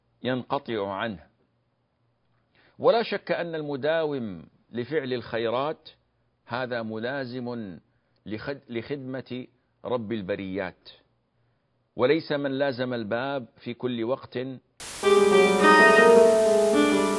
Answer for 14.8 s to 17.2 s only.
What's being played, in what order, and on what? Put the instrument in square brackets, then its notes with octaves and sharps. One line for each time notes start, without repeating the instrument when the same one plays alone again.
[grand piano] G#3 [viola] G4
[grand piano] G3
[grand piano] F#3 [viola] G4
[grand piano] G3
[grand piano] G#3 [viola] D#4
[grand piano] G#3
A3
A#3
A3
G#3
[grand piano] A3 [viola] D4
[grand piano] G3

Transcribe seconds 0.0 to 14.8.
ينقطع عنه. ولا شك أن المداوم لفعل الخيرات هذا ملازم لخدمة رب البريات. وليس من لازم الباب في كل وقت